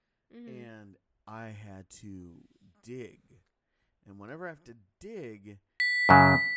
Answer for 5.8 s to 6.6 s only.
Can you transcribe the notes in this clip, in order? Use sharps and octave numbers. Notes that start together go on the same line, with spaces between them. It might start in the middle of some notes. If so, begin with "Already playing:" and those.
Already playing: B6
F#2 C#3 F#3